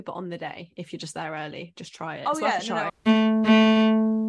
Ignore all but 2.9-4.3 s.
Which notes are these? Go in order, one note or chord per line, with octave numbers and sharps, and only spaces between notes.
A3
A3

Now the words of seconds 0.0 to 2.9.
But on the day, if you're just there early, just try it. Oh It's worth yeah, no, no.